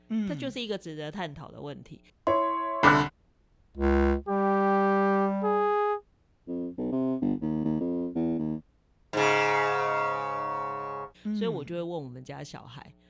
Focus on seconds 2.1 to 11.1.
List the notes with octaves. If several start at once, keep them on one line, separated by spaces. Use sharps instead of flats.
E4 C#5 C6
C2 D3 B5 D6 F#6
C#2
G3 G4
G#4
F2
B1
C3
G1
D#2
D#2
F2
E2
D#2
G#2 C#3